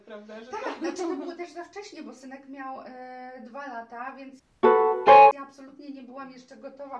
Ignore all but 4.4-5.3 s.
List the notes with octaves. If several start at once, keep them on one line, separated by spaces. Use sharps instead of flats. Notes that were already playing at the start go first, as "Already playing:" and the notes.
F#4 A4 B4
A4 C5 C#5 G#5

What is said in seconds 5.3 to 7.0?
ja absolutnie nie byłam jeszcze gotowa